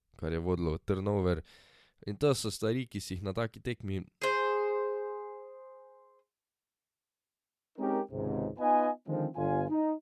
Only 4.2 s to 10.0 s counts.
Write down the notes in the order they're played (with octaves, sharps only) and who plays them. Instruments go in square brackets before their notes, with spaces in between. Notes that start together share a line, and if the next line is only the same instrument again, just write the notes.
[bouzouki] G#4 C5
[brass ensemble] G#3 C4 C#4 D#4 G4 A#4
G#1 C#2 G#2 C3
B3 D#4 F4 B4 D#5 G#5
D3 D#3 F3 G#3 C4
G1 F4 G#5
D#4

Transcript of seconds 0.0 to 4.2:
kar je vodilo v turnover. In to so stvari, ki si jih na taki tekmi